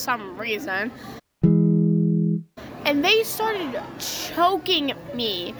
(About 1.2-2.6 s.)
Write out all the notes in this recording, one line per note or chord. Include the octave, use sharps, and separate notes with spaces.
E3 G#3